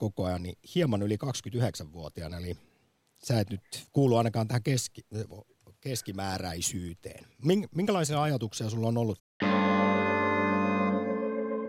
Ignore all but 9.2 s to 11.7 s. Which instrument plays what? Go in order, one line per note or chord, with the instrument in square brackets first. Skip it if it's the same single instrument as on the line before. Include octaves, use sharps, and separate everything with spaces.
[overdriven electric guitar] G2 [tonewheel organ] A3 C#4 C5 [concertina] D4 F4 D#6